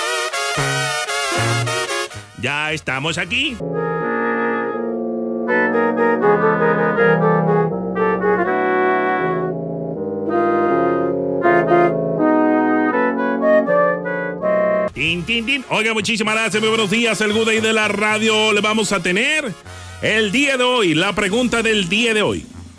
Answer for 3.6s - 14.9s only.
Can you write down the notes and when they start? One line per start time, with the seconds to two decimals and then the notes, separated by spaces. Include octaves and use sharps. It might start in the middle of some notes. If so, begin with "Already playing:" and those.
Already playing: D2 C#3 E3
3.73 G#4 A#4
3.98 C#3 F3 A#3 D4
4.73 A2 F3 A#3
5.47 B2 F#3 A#3 D#4 A4 B4
5.72 G#4 A#4
5.97 G#4 A#4
6.21 F2 C#3 E3 G#3 B3 F#4 G#4
6.40 G4 A4
6.59 G#4 A#4
6.77 G#4 A#4
6.96 F2 C3 E3 G3 A#3 G#4 A#4
7.21 G4 A4
7.45 F#4 G#4
7.70 C2 A#2 F#3
7.95 G4 A4
8.20 F#4 G#4
8.37 F4
8.44 B2 F#3 A3 D4 E4 F#4
9.19 D#2 C#3 E3 A3
9.94 G2 D#3 G#3
10.26 E4
10.31 D#4 F4
10.68 F#2 C#3 F3
11.42 D2 C#3 E3 A3 D#4 F4
11.67 D#4 F4
12.17 B2 G#3 B3 D#4
12.91 A2 F#3 A#3 C#4 A4 B4
13.16 B4 C#5
13.41 C#5 D#5
13.66 D#2 D3 F3 C5 D5
14.03 B4 C#5
14.40 C2 B2 F#3 A3 C4 C#5 D#5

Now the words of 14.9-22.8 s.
Tin, tin, tin. Oiga, muchísimas gracias. Muy buenos días. El Good Day de la radio le vamos a tener el día de hoy, la pregunta del día de hoy.